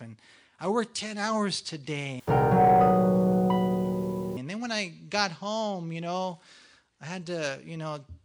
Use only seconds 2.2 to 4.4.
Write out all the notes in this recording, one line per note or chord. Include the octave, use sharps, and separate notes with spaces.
D#1 C2 A#4 G5
F#3
B4 D#6
B5